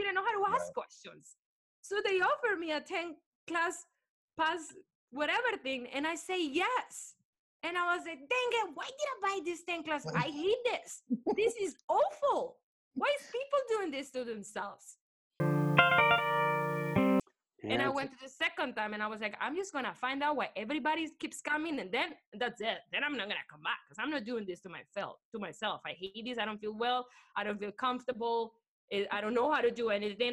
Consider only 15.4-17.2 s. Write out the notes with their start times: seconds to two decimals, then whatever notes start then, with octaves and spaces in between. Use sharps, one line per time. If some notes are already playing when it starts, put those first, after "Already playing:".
Already playing: D3 F3 D4 C5
15.78 C5 F5
15.91 F5
15.98 A#4 D5
16.11 F5
16.18 A#4 D5
16.96 G3 C4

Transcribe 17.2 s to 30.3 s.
and I went to the second time and I was like, I'm just gonna find out why everybody keeps coming and then that's it. Then I'm not gonna come back because I'm not doing this to myself. To myself, I hate this. I don't feel well. I don't feel comfortable. I- I don't know how to do anything.